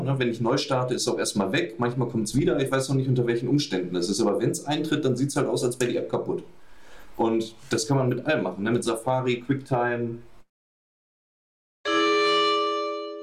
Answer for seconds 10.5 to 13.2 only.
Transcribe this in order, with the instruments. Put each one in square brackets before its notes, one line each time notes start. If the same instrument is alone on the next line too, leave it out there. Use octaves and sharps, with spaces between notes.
[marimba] E4 G#4 [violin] D5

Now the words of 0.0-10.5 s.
Ne? Wenn ich neu starte, ist es auch erstmal weg. Manchmal kommt es wieder, ich weiß noch nicht unter welchen Umständen das ist. Aber wenn es eintritt, dann sieht es halt aus, als wäre die App kaputt. Und das kann man mit allem machen, ne? mit Safari, QuickTime,